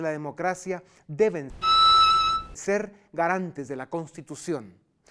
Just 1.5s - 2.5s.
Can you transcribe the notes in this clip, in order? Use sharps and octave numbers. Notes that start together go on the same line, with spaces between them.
E6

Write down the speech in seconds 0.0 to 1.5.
la democracia deben